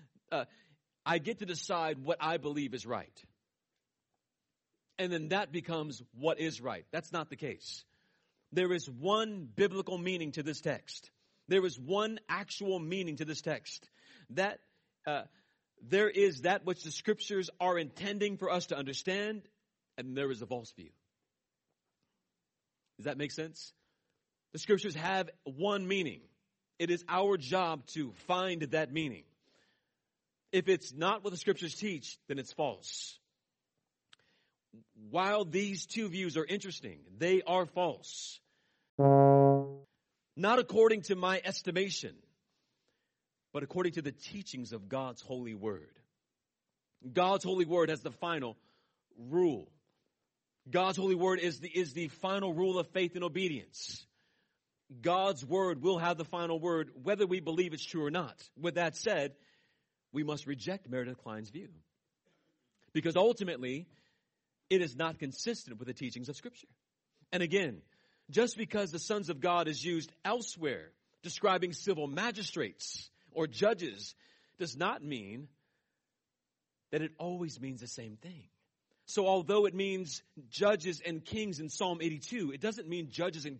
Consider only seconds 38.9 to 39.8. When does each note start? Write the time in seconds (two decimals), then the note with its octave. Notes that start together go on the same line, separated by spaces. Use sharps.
39.00 C#3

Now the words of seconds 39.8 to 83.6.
Not according to my estimation, but according to the teachings of God's holy word. God's holy word has the final rule. God's holy word is the, is the final rule of faith and obedience. God's word will have the final word whether we believe it's true or not. With that said, we must reject Meredith Kline's view. Because ultimately, it is not consistent with the teachings of Scripture. And again, just because the sons of God is used elsewhere describing civil magistrates or judges does not mean that it always means the same thing. So although it means judges and kings in Psalm 82, it doesn't mean judges and